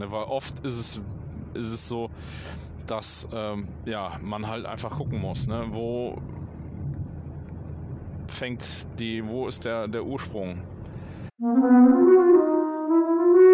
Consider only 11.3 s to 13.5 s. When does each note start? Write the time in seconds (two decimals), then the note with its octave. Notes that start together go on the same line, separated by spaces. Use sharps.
11.40 A#3
11.53 C4
11.61 B3
11.82 C4
11.93 F4
12.04 F#4
12.17 F4
12.32 D#4
12.89 E4
13.03 E4
13.17 F4
13.32 F#4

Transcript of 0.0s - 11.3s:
Ne? Weil oft ist es, ist es so, dass ähm, ja, man halt einfach gucken muss, ne? wo fängt die, wo ist der, der Ursprung